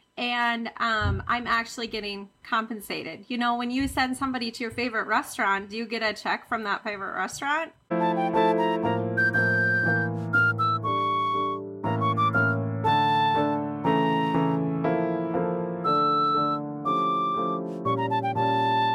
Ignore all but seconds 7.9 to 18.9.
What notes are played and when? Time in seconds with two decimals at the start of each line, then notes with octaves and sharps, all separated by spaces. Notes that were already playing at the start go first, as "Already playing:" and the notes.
Already playing: F3 A3 E4 A4
8.00 A5
8.16 G5
8.33 F3 A3 E4 A4 A5
8.58 A#5
8.83 A2 F3 A#3 A#5
9.17 G6
9.34 A2 F3 A#3 G6
9.83 A2 E3 A#3
10.33 A2 E3 A#3 F6
10.59 E6
10.83 G3 D4 A4 C#6
11.33 G3 D4 A4
11.84 A2 E3 A#3 C#4 A#5
12.00 C#6
12.17 D6
12.34 A2 E3 A#3 C#4 F6
12.84 D3 A3 D4 A4 A5
13.34 D3 A3 D4 A4
13.84 C#3 E3 A3 A#5
14.34 C#3 E3 A3
14.84 F3 A#3 E4 A4
15.34 F3 A#3 E4 A4
15.84 D3 A3 D4 A4 E6
16.34 D3 A3 D4 A4
16.84 F3 A3 C#4 E4 G4 D6
17.34 F3 A3 C#4 E4 G4
17.85 A#2 G3 C#4 C#6
17.97 A#5
18.10 A5
18.23 G5
18.35 A#2 G3 C#4 A5